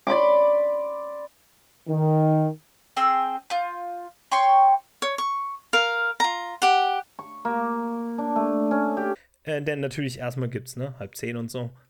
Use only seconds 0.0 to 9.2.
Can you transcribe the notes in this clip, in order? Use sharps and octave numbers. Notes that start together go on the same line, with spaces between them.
D5 B5 C6 D6
D#3
C4 G#4 G5 E6
F4 G6
C#5 G5 C6 C#6
C#5
C#6
A#4 F5
F4 A#5
G4 F#5
C#6
A#3
D4
A3
C#4
G4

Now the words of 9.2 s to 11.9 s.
Denn natürlich erstmal gibt's, ne, halb zehn und so.